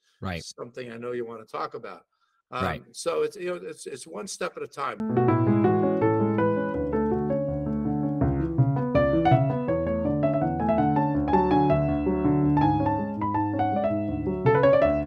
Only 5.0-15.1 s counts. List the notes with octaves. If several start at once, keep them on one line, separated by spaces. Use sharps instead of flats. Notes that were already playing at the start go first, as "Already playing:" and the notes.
Already playing: A3
B2
F#4
A2 E4
G#3
E3 F#4
C#4
A2 A4
G#3
E3 B4
C#4
D2 B4
A3 A4
D3 F#4
C#4 C#5
D2
A3
D3
C#4
C#2
E3
C#3
B3
C#2 D5
E3
F#5
C#3 E5
B3
E2 C#5
A3 C#5
D3 D5
C#4 E5
E5
E2 F#5
A3 G#5
E5
D3 F#5
C#4 A5
D2
G#5
F#3 A5
D3 G#5
D2 E5
D2
F#3
D3
D2
A5
G#2 G#5
C#4
A5
G#3
G#2 B5
G#2 A5
C#4
F#5
G#3 D5
E5
G#2
D2
F#3
C#3 A4
B4
C#4 C#5
D5
D2 E5